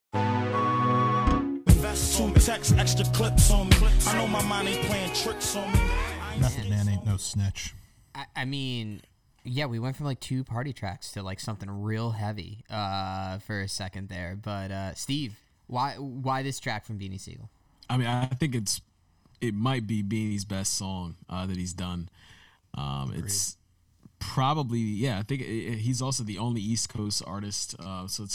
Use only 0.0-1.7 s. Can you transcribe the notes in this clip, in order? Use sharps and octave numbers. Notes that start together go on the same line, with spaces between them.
G#2 B2 B3 A5
C#6
C#4 F4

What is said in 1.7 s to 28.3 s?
me, two texts, extra clips on me. I know my mind ain't playing tricks on me. Method Man ain't no snitch. I, I mean, yeah, we went from like two party tracks to like something real heavy uh, for a second there. But uh, Steve, why why this track from Beanie Sigel? I mean, I think it's it might be Beanie's best song uh, that he's done. Um, it's probably yeah. I think it, it, he's also the only East Coast artist. Uh, so it's